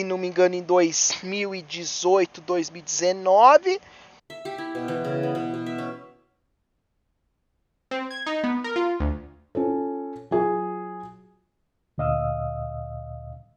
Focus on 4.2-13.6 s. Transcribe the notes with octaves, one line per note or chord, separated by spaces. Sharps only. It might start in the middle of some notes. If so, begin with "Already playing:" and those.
E5
G4
E4
B2
E3
C#3
B3
B2
B2
E5
C#4
C4
G#6
D#4
B3
A#4
F4
D2
C#4 F4 A4
F#3 F4 G#4
D2 A#2 D#5 F5 D#6 E6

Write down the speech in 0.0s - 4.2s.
não me engano, em 2018, 2019,